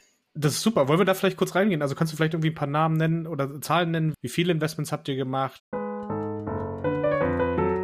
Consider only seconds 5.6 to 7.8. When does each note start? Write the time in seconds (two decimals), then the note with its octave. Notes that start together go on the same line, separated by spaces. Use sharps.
5.73 G#3 B4
6.10 G#2 A4
6.47 F#1 A4
6.84 D3 B4
7.03 D5
7.11 C#5
7.21 F2 B4
7.39 B4
7.58 F#3 A4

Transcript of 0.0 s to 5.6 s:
Das ist super. Wollen wir da vielleicht kurz reingehen? Also kannst du vielleicht irgendwie ein paar Namen nennen oder Zahlen nennen? Wie viele Investments habt ihr gemacht?